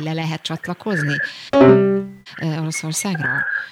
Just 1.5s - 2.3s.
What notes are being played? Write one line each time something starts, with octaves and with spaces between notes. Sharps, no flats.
C#4
C3
G3